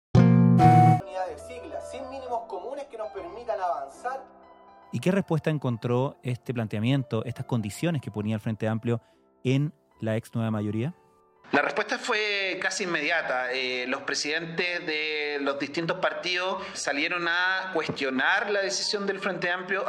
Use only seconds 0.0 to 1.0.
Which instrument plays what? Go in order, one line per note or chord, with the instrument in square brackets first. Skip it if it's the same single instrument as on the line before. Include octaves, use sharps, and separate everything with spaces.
[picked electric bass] B2 F3 A#3
[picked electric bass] A#2 D#3 E3 [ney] F#5